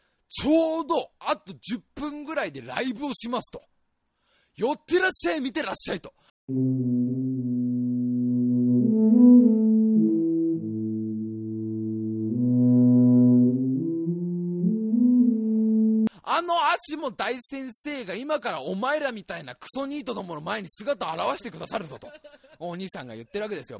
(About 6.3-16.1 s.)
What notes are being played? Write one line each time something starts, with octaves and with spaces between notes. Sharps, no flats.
C3
B2
C3
B2
A3
B3
A3
E3
A2
A2
B2
C3
E3
F3
A3
B3
A3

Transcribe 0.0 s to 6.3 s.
ちょうどあと10分ぐらいでライブをしますと。寄ってらっしゃい、見てらっしゃいと。